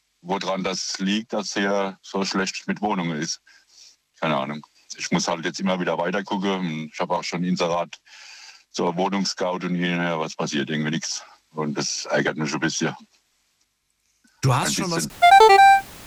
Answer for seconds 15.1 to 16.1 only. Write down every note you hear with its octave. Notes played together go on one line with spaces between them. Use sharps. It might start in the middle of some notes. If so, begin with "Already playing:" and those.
F5
G5
A4
G4
G5